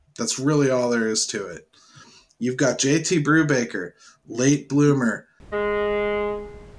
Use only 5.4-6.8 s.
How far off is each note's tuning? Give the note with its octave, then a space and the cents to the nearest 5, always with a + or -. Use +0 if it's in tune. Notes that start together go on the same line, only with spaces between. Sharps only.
G#3 -5